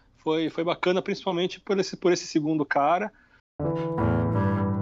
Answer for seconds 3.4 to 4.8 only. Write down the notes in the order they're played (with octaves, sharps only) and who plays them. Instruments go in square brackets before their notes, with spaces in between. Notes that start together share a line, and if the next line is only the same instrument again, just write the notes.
[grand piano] D3
E3
[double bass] E2 [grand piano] A2
[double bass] G2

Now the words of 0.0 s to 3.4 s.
Foi, foi bacana, principalmente por esse, por esse segundo cara